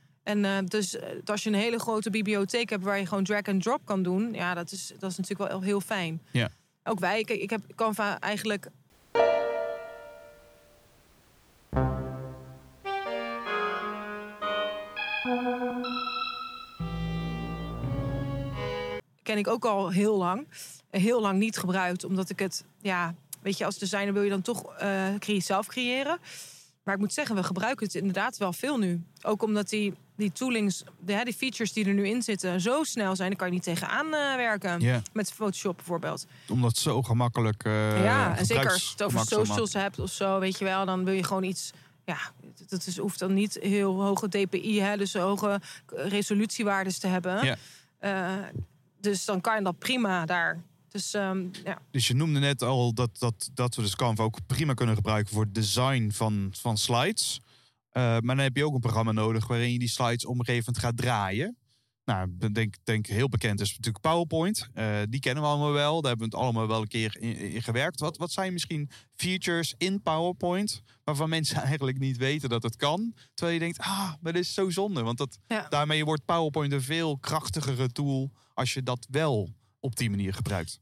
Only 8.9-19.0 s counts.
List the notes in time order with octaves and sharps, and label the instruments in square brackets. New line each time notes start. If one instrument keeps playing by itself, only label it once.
[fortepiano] A#4 D5 E5
[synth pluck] C2 C3
[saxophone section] G4
A#3 D5
F#3 G#3 A#3 G#4
G#3
G2 G#3 D#5
[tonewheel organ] G#5
B3
E6
[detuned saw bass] A#1 [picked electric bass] E3 [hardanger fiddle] G4
[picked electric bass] G#1 C3 [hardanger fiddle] C#4
[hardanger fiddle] G#3 B4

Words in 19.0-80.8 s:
ken ik ook al heel lang, heel lang niet gebruikt, omdat ik het, ja, weet je, als designer wil je dan toch cre- zelf creëren. Maar ik moet zeggen, we gebruiken het inderdaad wel veel nu. Ook omdat die, die toolings, de, die features die er nu in zitten, zo snel zijn, daar kan je niet tegenaan eh, werken. Met Photoshop bijvoorbeeld. Omdat zo gemakkelijk eh ja, en zeker als je het over socials hebt of zo, weet je wel, dan wil je gewoon iets. Ja, dat is, hoeft dan niet heel hoge DPI, hè, dus hoge resolutiewaardes te hebben. Eh, dus dan kan je dat prima daar. Dus ehm, ja. Dus je noemde net al dat, dat, dat we dus Canva ook prima kunnen gebruiken voor het design van, van slides. Eh, maar dan heb je ook een programma nodig waarin je die slides moment gaat draaien. Nou, ik denk, denk heel bekend is natuurlijk PowerPoint. Eh, die kennen we allemaal wel. Daar hebben we het allemaal wel een keer in, in gewerkt. Wat, wat zijn misschien features in PowerPoint waarvan mensen eigenlijk niet weten dat het kan? Terwijl je denkt, ah, maar dit is zo zonde. Want dat, Ja. daarmee wordt PowerPoint een veel krachtigere tool als je dat wel op die manier gebruikt.